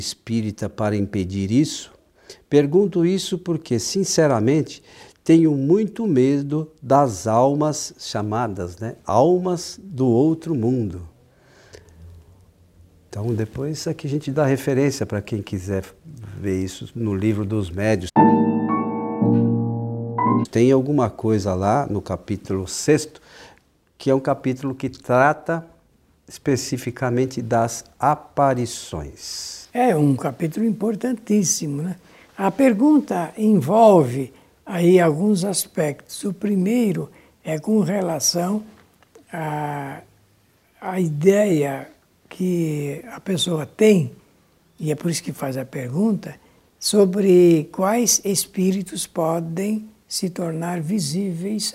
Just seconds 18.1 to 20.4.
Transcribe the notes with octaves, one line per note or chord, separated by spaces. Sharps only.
A2 E3 G3 A#3 D#4 A5
C#6
A#2 F#3 A#3 D4
B5
A#2 G3 B3 D4 C6